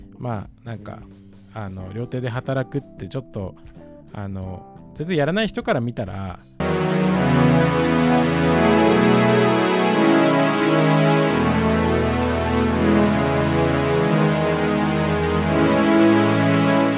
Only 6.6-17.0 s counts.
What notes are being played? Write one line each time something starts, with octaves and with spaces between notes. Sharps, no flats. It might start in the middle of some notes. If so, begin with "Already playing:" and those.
Already playing: E2 D#3 F#3
E2 C#3 E3 B3
B2 F#3 A3 E4 G#4
D#3 G#3 C#4 E4
E2 B2 A3
E2 C#3 E3 G#3
E2 D#3 G#3
A2 E3 G#3 C#4 E4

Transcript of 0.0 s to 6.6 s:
まあなんかあの料亭で働くってちょっとあの全然やらない人から見たら